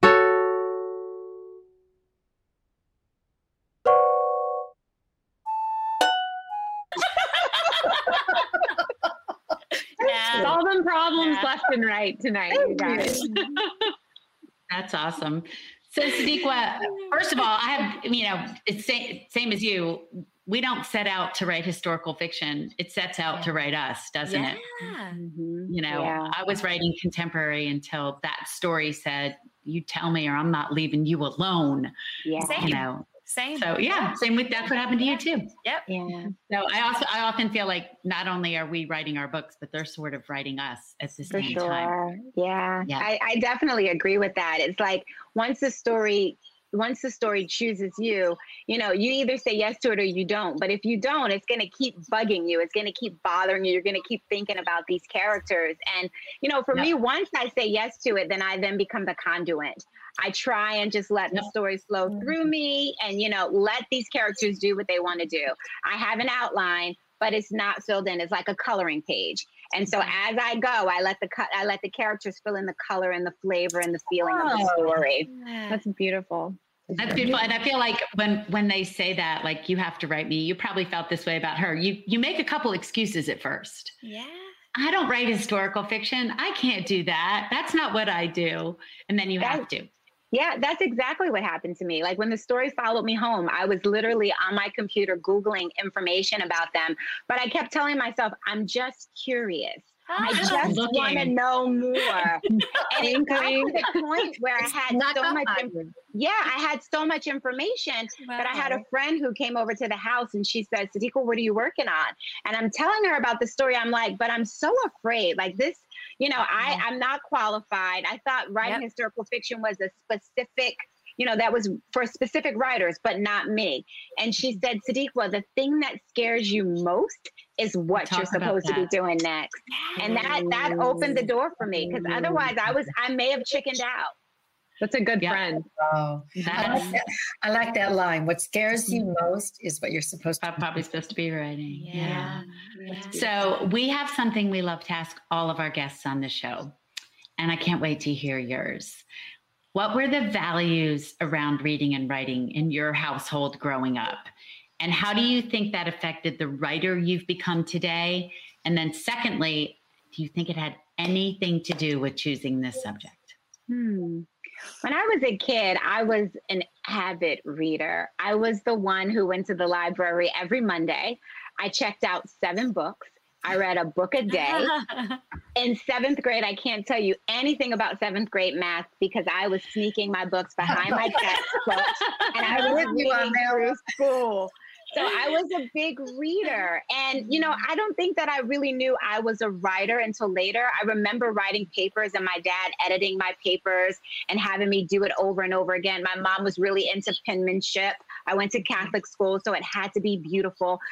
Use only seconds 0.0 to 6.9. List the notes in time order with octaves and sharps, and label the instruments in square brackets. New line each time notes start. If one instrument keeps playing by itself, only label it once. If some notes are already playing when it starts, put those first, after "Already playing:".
[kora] F#4 A4 C#5
[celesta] B4 C5 D5 F#5 C#6
[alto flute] A5
[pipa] F#5
[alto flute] G#5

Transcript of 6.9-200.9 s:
yeah. Solving problems yeah. left and right tonight, you guys. That's awesome. So, Sadeqa, first of all, I have, you know, it's same, same as you. We don't set out to write historical fiction. It sets out to write us, doesn't yeah. it? Mm-hmm. You know, yeah. I was writing contemporary until that story said, you tell me, or I'm not leaving you alone. Yeah. Same. You know. Same. So yeah, same with that's what happened to you too. Yep. Yeah. So I also I often feel like not only are we writing our books, but they're sort of writing us at the For same sure. time. Yeah. Yeah. I, I definitely agree with that. It's like once the story once the story chooses you, you know, you either say yes to it or you don't. But if you don't, it's going to keep bugging you. It's going to keep bothering you. You're going to keep thinking about these characters. And, you know, for me, once I say yes to it, then I then become the conduit. I try and just let the story flow through me and, you know, let these characters do what they want to do. I have an outline, but it's not filled in. It's like a coloring page. And so as I go, I let the cut, I let the characters fill in the color and the flavor and the feeling of the Oh. story. That's beautiful. That's beautiful. And I feel like when when they say that, like you have to write me, you probably felt this way about her. You you make a couple excuses at first. Yeah. I don't write historical fiction. I can't do that. That's not what I do. And then you have to. Yeah, that's exactly what happened to me. Like when the story followed me home, I was literally on my computer Googling information about them, but I kept telling myself, I'm just curious. I just want to know more. and it got to the point where I had Not so much, yeah, I had so much information But I had a friend who came over to the house and she said, Sadeqa, what are you working on? And I'm telling her about the story. I'm like, but I'm so afraid. Like this, you know, I, I'm not qualified. I thought writing Yep. historical fiction was a specific, you know, that was for specific writers, but not me. And she said, Sadeqa, the thing that scares you most is what Talk you're supposed to be doing next. And that that opened the door for me because otherwise I was I may have chickened out. That's a good Yeah. friend. Oh, I like, that, I like that line. What scares you mm-hmm. most is what you're supposed to. probably supposed to be writing. Yeah. So we have something we love to ask all of our guests on the show, and I can't wait to hear yours. What were the values around reading and writing in your household growing up? And how do you think that affected the writer you've become today? And then, secondly, do you think it had anything to do with choosing this subject? Hmm. When I was a kid, I was an avid reader. I was the one who went to the library every Monday. I checked out seven books. I read a book a day. In seventh grade, I can't tell you anything about seventh grade math because I was sneaking my books behind my textbooks and I was you on reading through school. So I was a big reader. And, you know, I don't think that I really knew I was a writer until later. I remember writing papers and my dad editing my papers and having me do it over and over again. My mom was really into penmanship. I went to Catholic school, so it had to be beautiful.